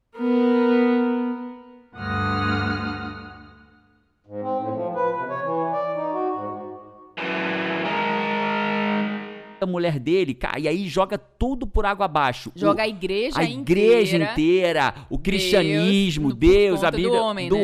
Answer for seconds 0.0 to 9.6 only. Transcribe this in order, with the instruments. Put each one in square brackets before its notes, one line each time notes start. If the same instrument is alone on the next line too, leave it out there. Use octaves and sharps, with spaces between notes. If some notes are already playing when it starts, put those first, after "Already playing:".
[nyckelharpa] B3 A#4
[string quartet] D2 G2 F#5 D#6 F6
[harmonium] G#2
C4
A2
F3
B4
C3
C#5
E3
D5
D#4
F#4
G#2
[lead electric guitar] F#2 E3
G#3 A#4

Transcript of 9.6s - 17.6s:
a mulher dele, cara, e aí joga tudo por água abaixo. Joga O- a igreja a igreja inteira. inteira, o cristianismo, Deus, conta a do Bíblia homem, do né?